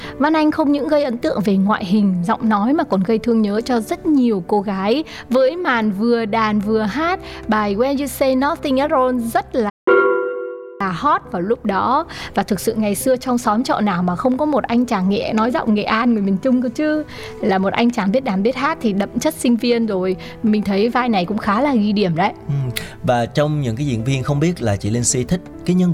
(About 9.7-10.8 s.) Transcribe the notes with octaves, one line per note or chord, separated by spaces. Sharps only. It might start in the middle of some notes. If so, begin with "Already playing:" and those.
F4 G4 B4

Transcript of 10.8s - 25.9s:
hot vào lúc đó. Và thực sự ngày xưa trong xóm trọ nào mà không có một anh chàng nghệ nói giọng Nghệ An người miền Trung cơ chứ là một anh chàng biết đàn biết hát thì đậm chất sinh viên rồi. Mình thấy vai này cũng khá là ghi điểm đấy. Ừ, Và trong những cái diễn viên không biết là chị Linh Si thích cái nhân